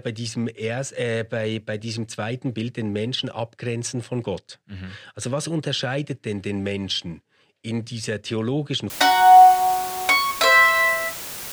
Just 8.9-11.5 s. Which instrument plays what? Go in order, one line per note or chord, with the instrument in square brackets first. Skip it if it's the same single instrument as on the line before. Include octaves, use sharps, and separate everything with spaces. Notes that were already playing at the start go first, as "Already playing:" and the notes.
[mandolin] F#4 F#5 A#5
C#6
C5 E5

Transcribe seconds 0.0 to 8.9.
bei diesem erst, äh, bei, bei diesem zweiten Bild den Menschen abgrenzen von Gott. Mhm. Also was unterscheidet denn den Menschen in dieser theologischen